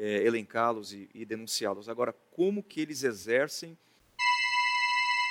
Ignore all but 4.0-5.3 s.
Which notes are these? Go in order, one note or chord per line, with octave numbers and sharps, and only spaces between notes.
B5 C7 E7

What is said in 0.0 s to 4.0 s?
é, elencá-los e, e denunciá-los. Agora, como que eles exercem